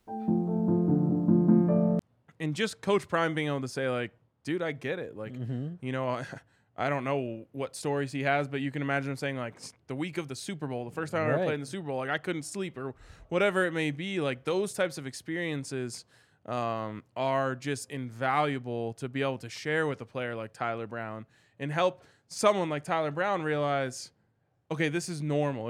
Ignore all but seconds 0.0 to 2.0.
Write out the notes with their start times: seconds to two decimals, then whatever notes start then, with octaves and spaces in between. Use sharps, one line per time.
0.07 A3 G5
0.28 F3
0.47 A3
0.68 F3
0.88 D3
1.09 D3
1.28 F3
1.48 F3
1.68 A3 D5